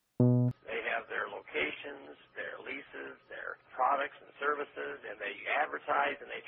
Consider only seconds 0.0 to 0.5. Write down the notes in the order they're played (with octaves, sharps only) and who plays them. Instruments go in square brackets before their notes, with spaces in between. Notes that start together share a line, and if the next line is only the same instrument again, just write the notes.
[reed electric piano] B2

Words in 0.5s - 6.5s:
They have their locations, their leases, their products and services, and they advertise and they